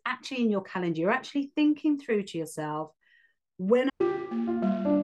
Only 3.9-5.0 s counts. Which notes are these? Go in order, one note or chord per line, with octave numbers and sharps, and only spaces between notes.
F4 G4
A#3
F4
G3
D4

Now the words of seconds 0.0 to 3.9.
actually in your calendar. You're actually thinking through to yourself, when